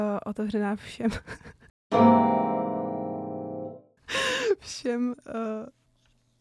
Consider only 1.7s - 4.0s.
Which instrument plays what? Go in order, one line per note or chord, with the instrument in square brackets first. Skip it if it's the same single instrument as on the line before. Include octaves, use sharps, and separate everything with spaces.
[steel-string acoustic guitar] G#2 C3 E3 G3 A#3 C4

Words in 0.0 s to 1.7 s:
otevřená všem,